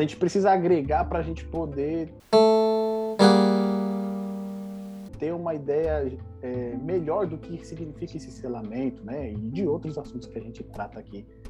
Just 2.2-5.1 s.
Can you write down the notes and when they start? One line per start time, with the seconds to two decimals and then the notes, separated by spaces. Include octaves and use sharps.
2.33 A3
3.20 G3 A#3 G#4 F#5